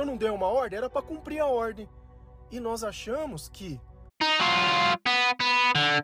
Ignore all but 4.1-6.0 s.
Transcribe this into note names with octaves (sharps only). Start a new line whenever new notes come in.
D#4
F#3 F4
B3
B3
D3